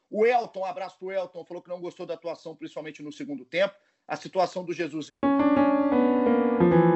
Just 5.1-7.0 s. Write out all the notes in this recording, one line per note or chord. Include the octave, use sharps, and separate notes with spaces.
C#4
D4
C#4
B3
A#3
F3
E3